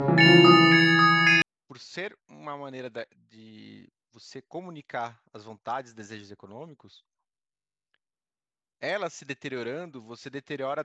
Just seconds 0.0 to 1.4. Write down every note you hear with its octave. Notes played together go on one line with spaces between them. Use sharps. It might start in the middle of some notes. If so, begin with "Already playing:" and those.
Already playing: C#3
E3
A6 C#7 F7
F3
E3 D#6
G#6 C#7
D#6
G#6 C7 D#7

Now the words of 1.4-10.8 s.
por ser uma maneira de você comunicar as vontades e desejos econômicos, ela se deteriorando, você deteriora